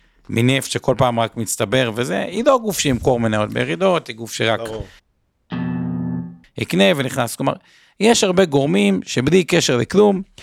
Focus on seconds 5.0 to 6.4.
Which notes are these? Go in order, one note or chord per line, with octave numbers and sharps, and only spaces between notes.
F2 B2